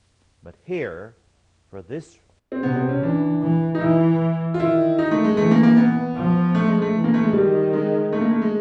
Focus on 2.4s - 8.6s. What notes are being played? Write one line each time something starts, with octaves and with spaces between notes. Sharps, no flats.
C4
C3 B3
C4
C#4
E3 D4
E3
D#4
E3 E4
F4
D#3 E4
D#4
A3
G#3
E3 A3
A#3
A#3
B3
F3
A3
G#3
A3
E3
A#3
A3
G#3
D#3 G3
G#3
A3
A#3
A3
G#3